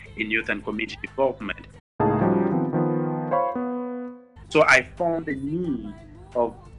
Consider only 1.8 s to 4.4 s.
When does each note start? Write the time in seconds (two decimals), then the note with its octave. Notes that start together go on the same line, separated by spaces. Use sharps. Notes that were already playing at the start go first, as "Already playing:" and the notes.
2.00 C#2 A2 A#3 D#4 G#4 A5
2.21 F3 G3 C#4 D#4 F#4 G4
2.51 D#3 F3 B3 C4
2.73 D#3 F3 B3
3.31 C5 C#5 F5 B5 C#6
3.55 B3